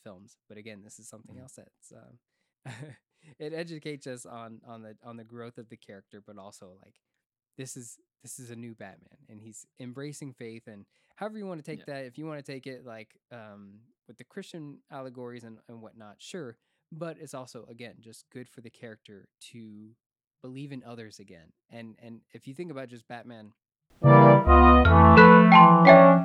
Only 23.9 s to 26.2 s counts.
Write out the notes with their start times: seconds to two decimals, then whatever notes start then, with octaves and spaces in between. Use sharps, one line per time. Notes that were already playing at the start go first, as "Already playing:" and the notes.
24.04 C#3 E3 G3 A#3 D5
24.47 C#2 B3 F4 D#5
24.85 F2 E3 A3 F6
25.17 F3 A4 B4 F#6 B6
25.52 E3 G5 A5 C6
25.85 C#4 D4 E5 G5 B6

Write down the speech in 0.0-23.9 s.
films. But again, this is something mm-hmm. else that's um, it educates us on on the on the growth of the character, but also like this is this is a new Batman, and he's embracing faith. And however you want to take yeah. that, if you want to take it like um, with the Christian allegories and, and whatnot, sure. But it's also again just good for the character to believe in others again. And and if you think about just Batman